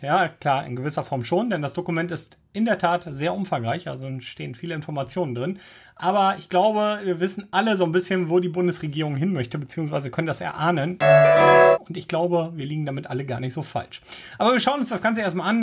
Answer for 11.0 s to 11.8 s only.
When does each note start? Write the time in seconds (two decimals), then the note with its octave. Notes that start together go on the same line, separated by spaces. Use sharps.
11.01 D3 C#5 E5
11.24 B4 D5
11.36 F#3 B3 E4
11.47 C#5 E5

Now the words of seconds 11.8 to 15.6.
Und ich glaube, wir liegen damit alle gar nicht so falsch. Aber wir schauen uns das Ganze erstmal an.